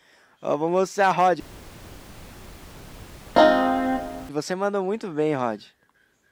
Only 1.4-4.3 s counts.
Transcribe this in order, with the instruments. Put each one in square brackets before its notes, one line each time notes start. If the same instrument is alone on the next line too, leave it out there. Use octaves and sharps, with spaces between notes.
[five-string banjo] G#3 D#4 F4 [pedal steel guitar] C4